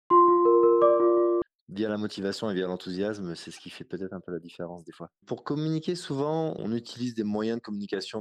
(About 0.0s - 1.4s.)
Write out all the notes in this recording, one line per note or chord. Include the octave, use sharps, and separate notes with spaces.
F4 C6
F4
A#4
A#4
D5 D6
F4
F4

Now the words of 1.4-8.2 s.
via la motivation et via l'enthousiasme, c'est ce qui fait peut-être un peu la différence des fois. Pour communiquer, souvent, on utilise des moyens de communication.